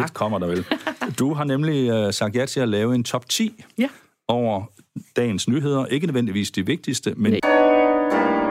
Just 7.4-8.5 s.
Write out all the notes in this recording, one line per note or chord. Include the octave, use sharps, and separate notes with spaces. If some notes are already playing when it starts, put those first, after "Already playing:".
B3 D4 D#4 C#5
A2 G3 A#3